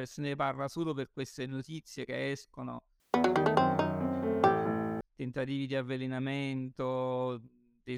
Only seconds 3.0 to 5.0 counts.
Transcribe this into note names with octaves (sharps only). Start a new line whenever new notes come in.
E2 B3
F#3
D#3 G3
A3
F#2 C4
F#2 D#4
C4
A3
A1 G4
A1